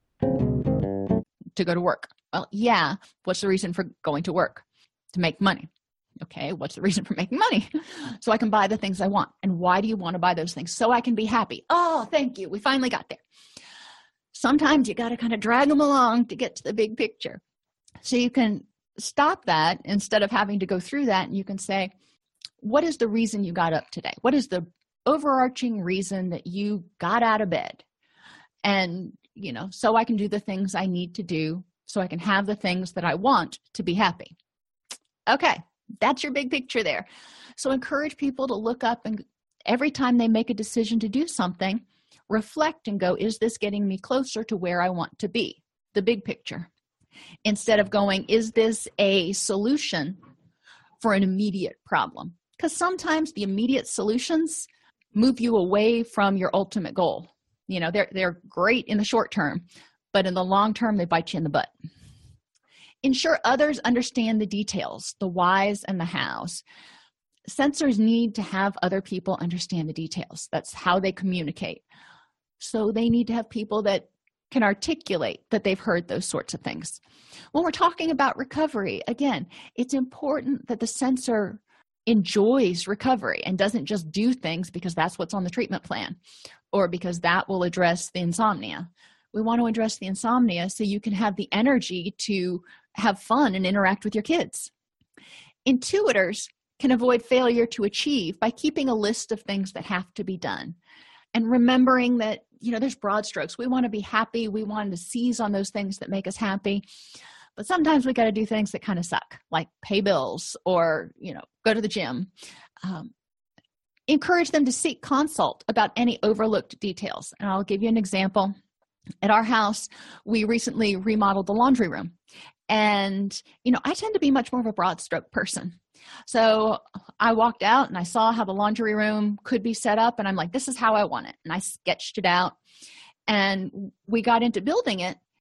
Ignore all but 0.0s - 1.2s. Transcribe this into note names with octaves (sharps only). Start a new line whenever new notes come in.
D1 A#1 C#3 C4
C#2 B2 F#3 G#3
C2 G#2 D#3 C4
G2
B1 F#2 A2 A3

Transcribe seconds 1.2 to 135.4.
To go to work. Well yeah what's the reason for going to work? To make money. Okay what's the reason for making money? So i can buy the things i want. And why do you want to buy those things? So i can be happy. Oh thank you. We finally got there. Sometimes you got to kind of drag them along to get to the big picture. So you can stop that instead of having to go through that and you can say what is the reason you got up today? What is the overarching reason that you got out of bed and you know so i can do the things i need to do so i can have the things that i want to be happy. Okay that's your big picture there. So encourage people to look up and every time they make a decision to do something reflect and go is this getting me closer to where i want to be? The big picture. Instead of going is this a solution for an immediate problem? Because sometimes the immediate solutions move you away from your ultimate goal you know they're they're great in the short term but in the long term they bite you in the butt. Ensure others understand the details the whys and the hows. Sensors need to have other people understand the details. That's how they communicate. So they need to have people that can articulate that they've heard those sorts of things. When we're talking about recovery again it's important that the sensor enjoys recovery and doesn't just do things because that's what's on the treatment plan or because that will address the insomnia. We want to address the insomnia so you can have the energy to have fun and interact with your kids. Intuitors can avoid failure to achieve by keeping a list of things that have to be done and remembering that you know there's broad strokes we want to be happy we want to seize on those things that make us happy but sometimes we got to do things that kind of suck like pay bills or you know go to the gym um, encourage them to seek consult about any overlooked details. And i'll give you an example. At our house we recently remodeled the laundry room. And you know i tend to be much more of a broad stroke person. So i walked out and i saw how the laundry room could be set up and i'm like this is how i want it. And i sketched it out. And we got into building it